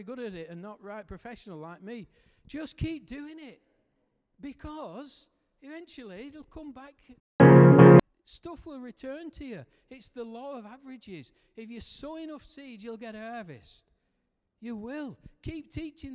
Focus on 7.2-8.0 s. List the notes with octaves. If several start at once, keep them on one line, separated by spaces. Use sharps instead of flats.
C#3 F3 A#3 C#4
C#3 F3 A#3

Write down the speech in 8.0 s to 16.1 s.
stuff will return to you. It's the law of averages. If you sow enough seed, you'll get a harvest. You will. Keep teaching